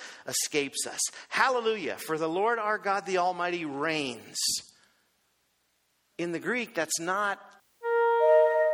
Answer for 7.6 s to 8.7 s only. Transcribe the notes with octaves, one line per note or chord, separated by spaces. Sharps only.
A#4
D#5